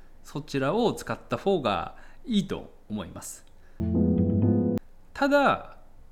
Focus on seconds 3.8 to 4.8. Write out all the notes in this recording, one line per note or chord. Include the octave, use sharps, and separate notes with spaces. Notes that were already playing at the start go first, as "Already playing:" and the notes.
Already playing: F2 A2
F3 G#3 B3
F#2 A2
G2
G#2 F3 G#3 B3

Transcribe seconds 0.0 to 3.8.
そちらを使った方がいいと思います。